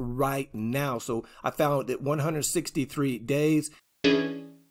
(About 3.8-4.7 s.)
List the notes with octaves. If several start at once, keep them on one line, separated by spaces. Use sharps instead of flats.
E3 C#4 D4 G#4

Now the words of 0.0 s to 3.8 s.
right now. So I found that 163 days.